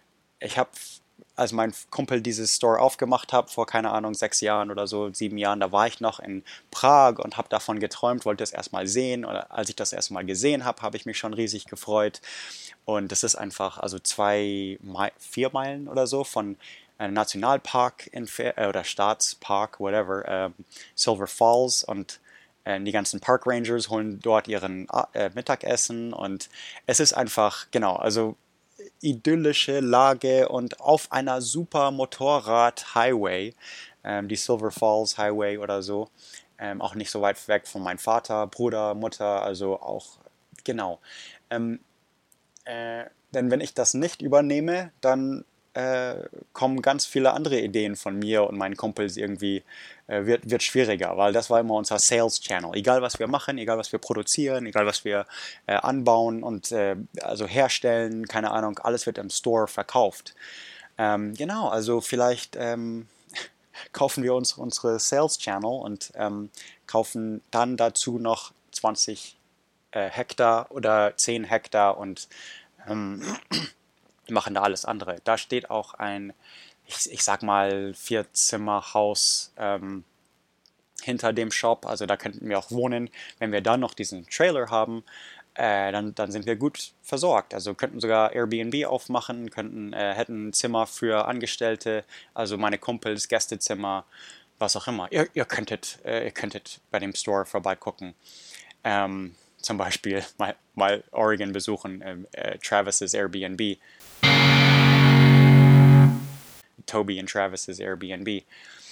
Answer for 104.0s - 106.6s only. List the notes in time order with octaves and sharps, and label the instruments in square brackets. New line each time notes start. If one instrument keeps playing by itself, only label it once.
[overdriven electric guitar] C#3 A#3